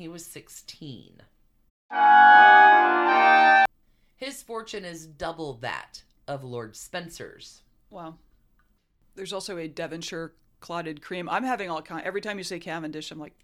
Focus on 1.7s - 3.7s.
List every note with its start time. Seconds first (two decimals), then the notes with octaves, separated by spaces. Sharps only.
1.92 A#3 C#4 E4 F#5 G#5
2.29 B3 D#4 G4
2.67 A#3 D4 F4
3.05 A#3 D#4 G4 G5 A5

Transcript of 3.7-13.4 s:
His fortune is double that of Lord Spencer's. Wow. There's also a Devonshire clotted cream. I'm having all kind. Every time you say Cavendish, I'm like